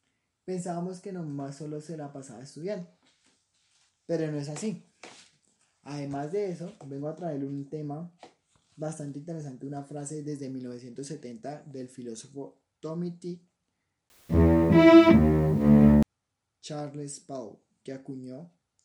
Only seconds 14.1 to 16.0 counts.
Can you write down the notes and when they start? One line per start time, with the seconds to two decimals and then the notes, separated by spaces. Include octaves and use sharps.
14.35 E2
14.77 E4
15.17 D#2
15.60 D2